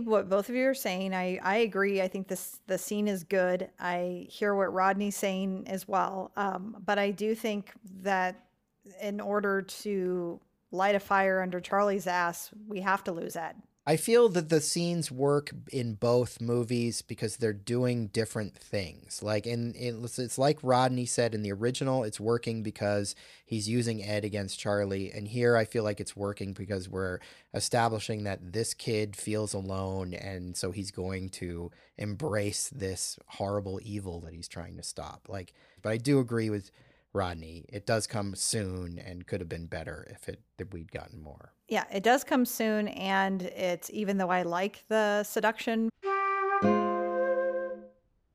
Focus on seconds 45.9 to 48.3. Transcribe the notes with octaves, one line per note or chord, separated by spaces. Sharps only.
G4
G#3 F4 C5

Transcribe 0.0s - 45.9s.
what both of you are saying. I, I agree. I think this the scene is good. I hear what Rodney's saying as well. Um, but I do think that in order to light a fire under Charlie's ass, we have to lose Ed. I feel that the scenes work in both movies because they're doing different things. Like in, in it's like Rodney said in the original, it's working because he's using Ed against Charlie, and here I feel like it's working because we're establishing that this kid feels alone, and so he's going to embrace this horrible evil that he's trying to stop. Like, but I do agree with Rodney. It does come soon and could have been better if it if we'd gotten more. Yeah, it does come soon, and it's even though I like the seduction